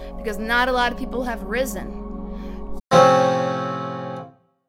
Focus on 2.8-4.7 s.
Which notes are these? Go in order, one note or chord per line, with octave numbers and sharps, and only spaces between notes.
A2 C3 F3 C4 C#4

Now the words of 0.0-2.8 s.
because not a lot of people have risen.